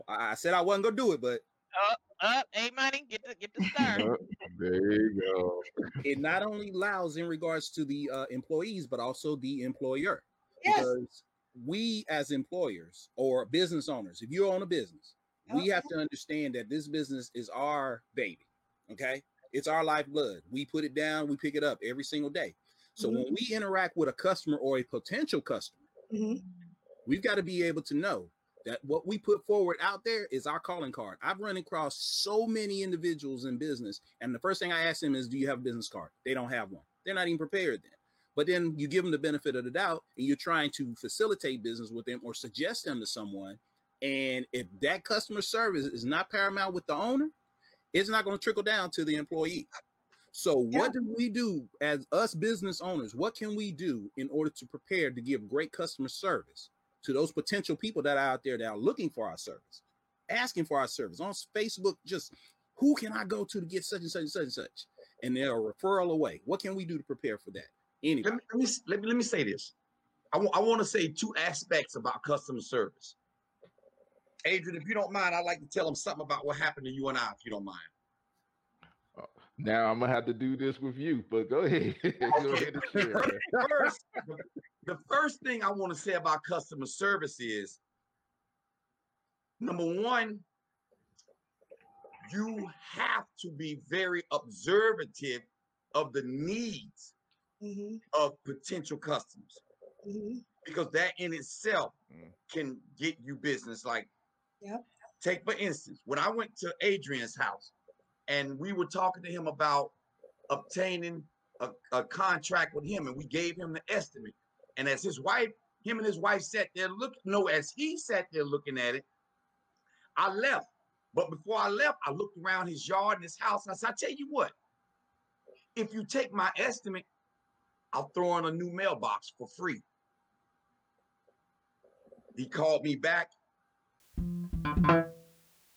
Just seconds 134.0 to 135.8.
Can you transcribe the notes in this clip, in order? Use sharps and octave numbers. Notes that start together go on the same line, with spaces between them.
F3
E3
D3
F3
D3
E3